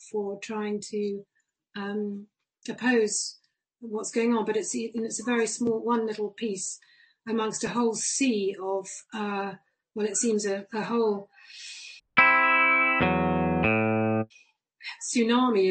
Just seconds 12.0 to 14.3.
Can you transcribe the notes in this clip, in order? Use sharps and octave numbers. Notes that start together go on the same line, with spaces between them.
C4 E4
E2 F#3
A2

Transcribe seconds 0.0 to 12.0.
for trying to um, oppose what's going on, but it's it's a very small one little piece amongst a whole sea of uh, well, it seems a, a whole